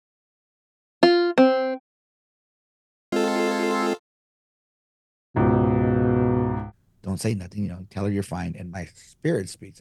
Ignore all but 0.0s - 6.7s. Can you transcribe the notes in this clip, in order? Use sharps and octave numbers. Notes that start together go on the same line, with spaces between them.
F4
C4
G#3 C4 F4 A4
C#2 G#2 B2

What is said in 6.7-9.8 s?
don't say nothing, you know, tell her you're fine. And my spirit speaks.